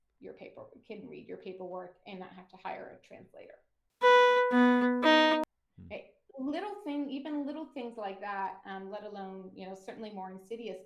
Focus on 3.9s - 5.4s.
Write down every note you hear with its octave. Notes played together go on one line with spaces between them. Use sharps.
B4
B3
D#4